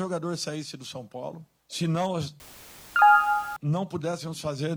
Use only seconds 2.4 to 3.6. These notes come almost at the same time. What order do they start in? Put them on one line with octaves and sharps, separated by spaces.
F6 D#6 G#5